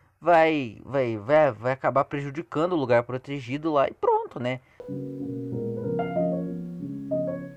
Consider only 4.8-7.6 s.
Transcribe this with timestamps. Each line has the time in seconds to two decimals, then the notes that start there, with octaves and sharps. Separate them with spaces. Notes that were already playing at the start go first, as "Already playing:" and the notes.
Already playing: B4
4.88 C#3 F#3 A#3
5.20 B2 A#3 C#4
5.52 A#2 G#3 B3 A#4
5.77 B4
5.83 C#3 F3 B3 A#4
5.99 F5
6.15 F3 A#3 C#4 D#5
6.32 C#5
6.48 F3 B3
6.79 C#3 G#3 C#4
7.10 C#3 F3 B3 D#5
7.27 C#5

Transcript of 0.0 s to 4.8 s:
vai, vai, vai, vai acabar prejudicando o lugar protegido lá e pronto, né?